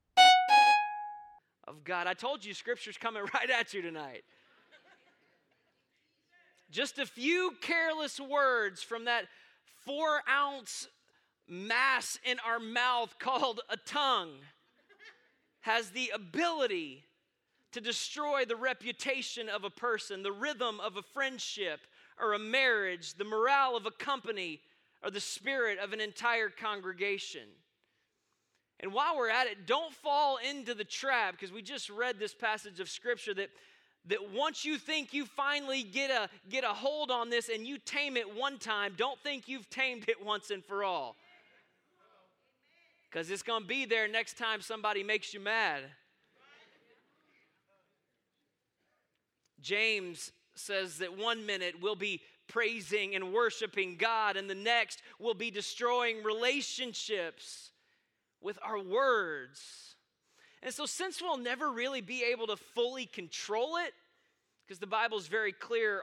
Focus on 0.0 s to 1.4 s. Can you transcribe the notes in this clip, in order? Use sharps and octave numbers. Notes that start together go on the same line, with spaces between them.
F#5
G#5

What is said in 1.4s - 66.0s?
of God. I told you scripture's coming right at you tonight. Just a few careless words from that four ounce mass in our mouth called a tongue has the ability to destroy the reputation of a person, the rhythm of a friendship or a marriage, the morale of a company, or the spirit of an entire congregation. And while we're at it, don't fall into the trap because we just read this passage of scripture that that once you think you finally get a get a hold on this and you tame it one time, don't think you've tamed it once and for all. Cuz it's going to be there next time somebody makes you mad. James says that one minute we'll be praising and worshiping God, and the next we'll be destroying relationships with our words. And so, since we'll never really be able to fully control it, because the Bible is very clear